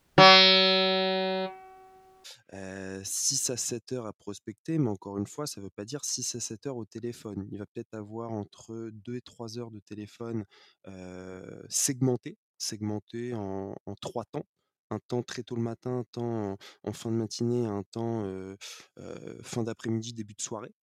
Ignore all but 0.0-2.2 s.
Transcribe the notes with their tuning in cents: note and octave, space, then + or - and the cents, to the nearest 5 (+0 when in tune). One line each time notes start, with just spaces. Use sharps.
F#3 +35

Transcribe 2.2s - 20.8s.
heu, 6 à 7 heures à prospecter, mais encore une fois, ça veut pas dire 6 à 7 heures au téléphone. Il va peut-être avoir entre 2 et 3 heures de téléphone, heu, segmentés, segmentés en en 3 temps. Un temps très tôt le matin, un temps en fin de matinée, un temps, fin d'après-midi, début de soirée.